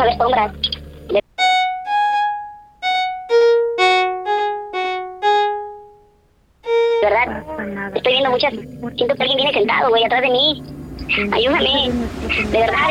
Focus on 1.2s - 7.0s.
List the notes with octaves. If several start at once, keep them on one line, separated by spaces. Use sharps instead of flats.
F#5
G#5
F#5
A#4
F#4
G#4
F#4
G#4
A#4